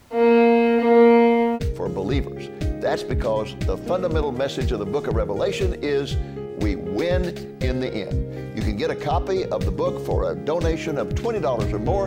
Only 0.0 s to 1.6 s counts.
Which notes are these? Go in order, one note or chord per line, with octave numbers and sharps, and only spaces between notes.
A#3
A#3